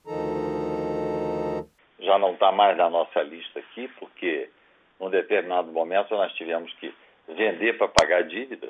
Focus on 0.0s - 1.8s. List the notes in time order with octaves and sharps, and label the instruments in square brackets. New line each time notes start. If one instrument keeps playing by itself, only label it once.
[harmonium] D2 D#3 F3 D#4 A4 A#5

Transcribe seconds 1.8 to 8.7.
já não está mais na nossa lista aqui, porque num determinado momento nós tivemos que vender para pagar dívidas.